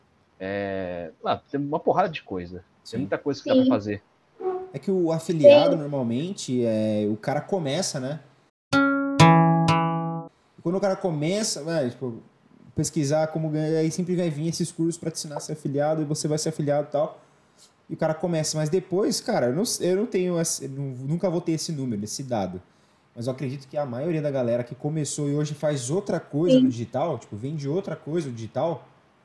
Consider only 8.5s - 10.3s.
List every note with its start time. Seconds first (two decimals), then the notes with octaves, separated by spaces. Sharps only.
8.73 C#4
9.20 E3
9.68 E3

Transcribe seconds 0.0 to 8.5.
é, ah, tem uma porrada de coisa. Sim. Tem muita coisa que dá pra Sim. fazer. É que o afiliado, normalmente, é, o cara começa, né?